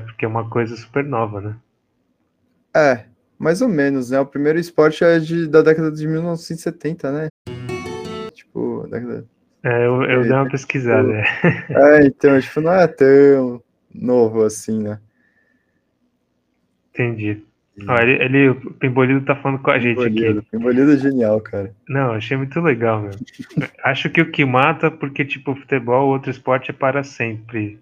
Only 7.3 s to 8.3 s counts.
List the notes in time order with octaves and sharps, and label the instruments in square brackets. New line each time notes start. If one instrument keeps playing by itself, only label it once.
[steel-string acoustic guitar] B2
F#4
A4
A3